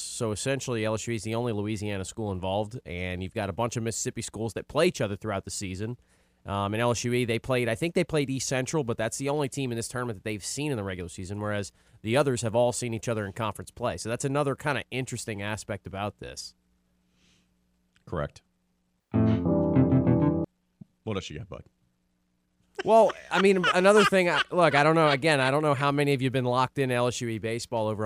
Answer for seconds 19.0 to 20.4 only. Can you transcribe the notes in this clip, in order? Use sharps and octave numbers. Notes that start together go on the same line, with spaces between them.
F2 A2
E3 G3 D4
F2 C3
C3
B2 E3 G3 D4
D3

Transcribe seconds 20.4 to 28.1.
What else you got, bud? Well, I mean, another thing. Look, I don't know. Again, I don't know how many of you have been locked in LSUE baseball over